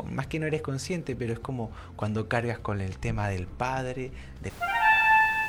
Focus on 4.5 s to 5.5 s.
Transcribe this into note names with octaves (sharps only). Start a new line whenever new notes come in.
F5
G5
A#5
A5